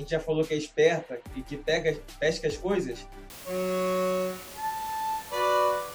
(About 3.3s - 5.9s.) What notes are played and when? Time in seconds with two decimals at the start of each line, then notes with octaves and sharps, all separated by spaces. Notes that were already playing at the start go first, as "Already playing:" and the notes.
3.47 F#3 C#5
4.56 A5
5.32 F#4 B4 D5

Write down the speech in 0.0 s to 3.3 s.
gente já falou que é esperta e que pega, pesca as coisas.